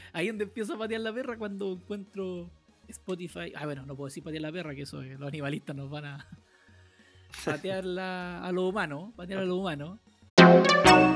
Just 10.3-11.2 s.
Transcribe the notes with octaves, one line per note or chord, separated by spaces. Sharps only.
F3 G#3 C4 F#4 C5 E5
C#5 D5
C2 F#3 D#4 F#5 C#6 E7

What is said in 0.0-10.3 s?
Ahí donde empiezo a patear la perra cuando encuentro Spotify. Ah, bueno, no puedo decir patear la perra, que eso eh, los animalistas nos van a patear la- a lo humano. Patear a lo humano.